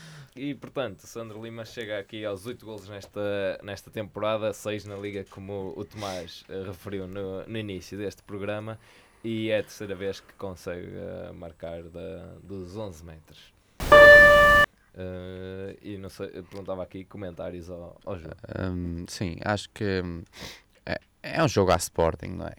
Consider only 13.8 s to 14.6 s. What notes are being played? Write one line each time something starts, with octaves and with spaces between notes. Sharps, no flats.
D5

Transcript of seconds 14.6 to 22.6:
Eh, e não sei, perguntava aqui comentários ao, ao jogo. Hum, sim, acho que hum, é, é um jogo à Sporting, não é?